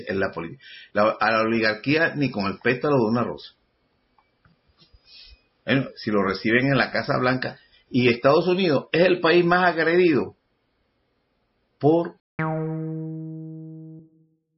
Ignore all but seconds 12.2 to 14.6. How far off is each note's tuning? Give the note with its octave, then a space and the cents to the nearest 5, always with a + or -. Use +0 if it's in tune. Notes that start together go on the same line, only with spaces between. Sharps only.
D#3 +40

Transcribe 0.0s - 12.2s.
es la política. a la oligarquía ni con el pétalo de una rosa. Bueno, si lo reciben en la Casa Blanca y Estados Unidos es el país más agredido por